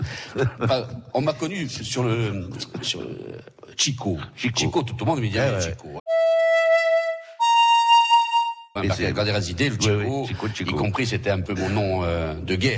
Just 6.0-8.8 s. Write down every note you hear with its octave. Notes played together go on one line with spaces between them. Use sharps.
E5
A#5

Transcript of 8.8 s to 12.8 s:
Hein, parce quand il le Chico, y compris c'était un peu mon nom euh, de guerre.